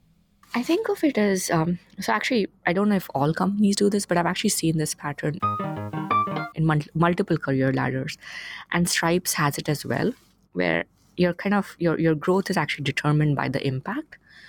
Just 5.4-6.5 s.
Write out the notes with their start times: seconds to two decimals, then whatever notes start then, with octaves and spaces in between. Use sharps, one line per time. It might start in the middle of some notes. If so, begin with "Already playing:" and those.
5.42 G#2 D#6
5.59 D#3 G3
5.76 G#2
5.93 D#3 G3
6.10 G#2 D6
6.27 D#3 G3
6.36 F5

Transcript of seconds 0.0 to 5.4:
I think of it as um, so. Actually, I don't know if all companies do this, but I've actually seen this pattern